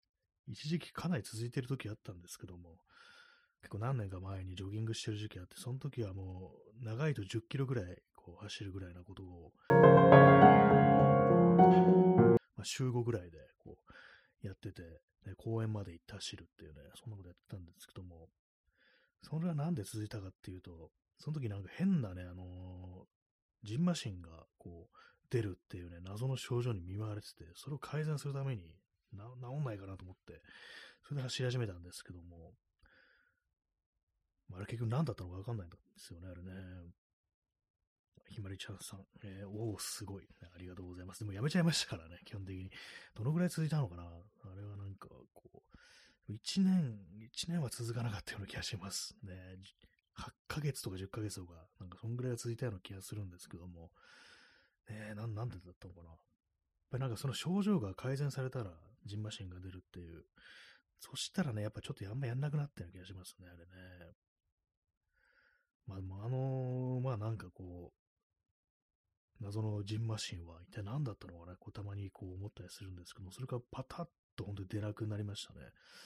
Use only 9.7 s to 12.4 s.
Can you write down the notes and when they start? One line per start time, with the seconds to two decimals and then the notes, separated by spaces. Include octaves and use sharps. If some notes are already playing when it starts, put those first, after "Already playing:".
Already playing: C#3 F3 A#4 C5 C#5
9.83 C#3 C5
9.97 C5
10.12 C#3 C#5
10.27 F5
10.41 G#3 F#5
10.71 C#3
10.99 C#3
11.30 F3
11.59 F#3 F#5
11.88 F#3
12.18 A#2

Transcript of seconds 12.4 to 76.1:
まあ、週5ぐらいでこ うやってて、ね、公園まで行って走るっていうね、そんなことやってたんですけども、それはなんで続いたかっていうと、その時なんか変なね、あのー、ジンマシンがこう出るっていうね、謎の症状に見舞われてて、それを改善するためにな、治んないかなと思って、それで走り始めたんですけども、あれ結局何だったのかわかんないんですよね、あれね。ひまりちゃんさん、えー、おお、すごい、ありがとうございます。でもやめちゃいましたからね、基本的に。どのぐらい続いたのかなあれはなんか、こ う、1年、1年は続かなかったような気がしますね。8ヶ月とか10ヶ月とか、なんかそんぐらいは続いたような気がするんですけども、え、な、なんでだったのかなぱりなんかその症状が改善されたら、ジンマシンが出るっていう。そしたらね、やっぱちょっとあんまやんなくなったような気がしますね、あれね。まあ、あのー、まあなんかこう、謎のジンマシンは一体何だったのかな、こうたまにこう思ったりするんですけどそれからパタッと本当に出なくなりましたね。